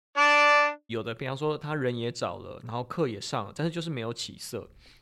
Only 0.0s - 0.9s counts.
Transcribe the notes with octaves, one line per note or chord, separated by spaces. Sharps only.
D4 D5